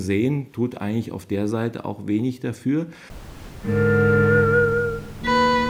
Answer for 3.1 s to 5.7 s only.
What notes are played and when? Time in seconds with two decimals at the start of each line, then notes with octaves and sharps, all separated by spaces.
3.64 G#2 D3 A#4
5.23 D#2 B4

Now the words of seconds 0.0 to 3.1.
sehen, tut eigentlich auf der Seite auch wenig dafür.